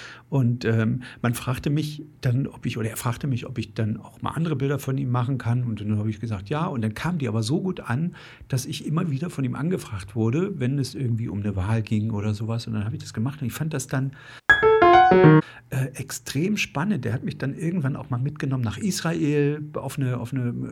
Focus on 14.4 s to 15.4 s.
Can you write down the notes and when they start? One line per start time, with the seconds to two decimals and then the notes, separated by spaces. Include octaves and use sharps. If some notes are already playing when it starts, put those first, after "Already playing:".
14.50 G#6
14.63 A4
14.82 F4
14.93 F#5
15.11 F#3
15.24 D#3